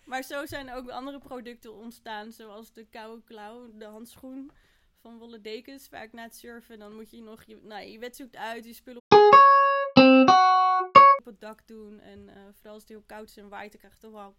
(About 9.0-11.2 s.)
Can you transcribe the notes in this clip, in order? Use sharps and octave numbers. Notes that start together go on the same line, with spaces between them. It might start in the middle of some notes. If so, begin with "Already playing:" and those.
G#4
C#5
C4
F#4
C#5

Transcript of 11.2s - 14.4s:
op het dak doen. En eh, vooral als het heel koud is en waait, dan krijg je toch wel